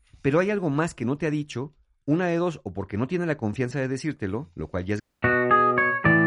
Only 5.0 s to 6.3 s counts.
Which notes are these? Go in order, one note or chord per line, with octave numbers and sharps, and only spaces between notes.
B2 F#4
G#4
C#5
A2 E3 D5